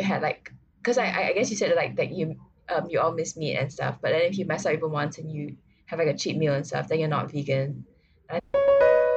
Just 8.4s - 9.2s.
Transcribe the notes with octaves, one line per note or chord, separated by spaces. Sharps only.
C#5
C#5
B4 D#5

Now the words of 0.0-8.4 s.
had like, because I I guess you said like that you um you all miss meat and stuff. But then if you mess up even once and you have like a cheat meal and stuff, then you're not vegan. I